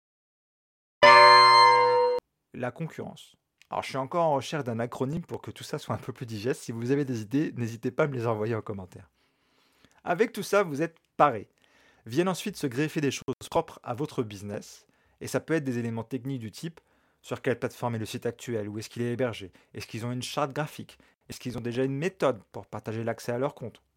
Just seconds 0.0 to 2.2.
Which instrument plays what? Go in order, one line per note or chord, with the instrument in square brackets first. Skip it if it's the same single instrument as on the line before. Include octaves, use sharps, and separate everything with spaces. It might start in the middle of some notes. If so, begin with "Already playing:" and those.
[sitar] B2 [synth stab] D5 [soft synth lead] A#5 [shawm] C6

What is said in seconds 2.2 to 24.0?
La concurrence. Alors je suis encore en recherche d'un acronyme pour que tout ça soit un peu plus digeste. Si vous avez des idées, n'hésitez pas à me les envoyer en commentaire. Avec tout ça, vous êtes paré. Viennent ensuite se greffer des choses propres à votre business. Et ça peut être des éléments techniques du type sur quelle plateforme est le site actuel, où est-ce qu'il est hébergé, est-ce qu'ils ont une charte graphique, est-ce qu'ils ont déjà une méthode pour partager l'accès à leur compte?